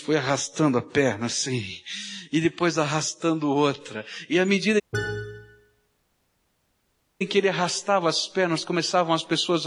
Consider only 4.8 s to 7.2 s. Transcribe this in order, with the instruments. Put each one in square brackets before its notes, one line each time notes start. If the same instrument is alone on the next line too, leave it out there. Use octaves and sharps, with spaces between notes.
[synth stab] A#1 A2 G#4 F#6 A6